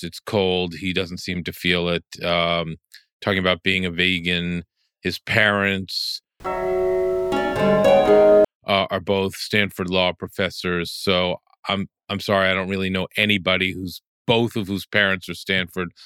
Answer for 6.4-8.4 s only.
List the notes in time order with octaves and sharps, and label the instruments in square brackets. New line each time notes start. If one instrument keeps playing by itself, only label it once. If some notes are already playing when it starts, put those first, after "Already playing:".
[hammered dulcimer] F#3 E5
[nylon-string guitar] C#4 D5
[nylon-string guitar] D3 G3 [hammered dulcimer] G#3 C5
[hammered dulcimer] B3 [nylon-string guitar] C#5 G5
[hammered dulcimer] D#3 [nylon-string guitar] D#4 G#4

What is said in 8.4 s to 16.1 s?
uh, are both Stanford law professors. So I'm I'm sorry, I don't really know anybody who's both of whose parents are Stanford